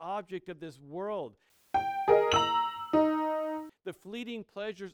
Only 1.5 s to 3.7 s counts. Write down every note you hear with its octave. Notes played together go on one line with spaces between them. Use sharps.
G5
G#4 A#4 D#5
A#5 E6 F#7
D#4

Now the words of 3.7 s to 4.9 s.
the fleeting pleasures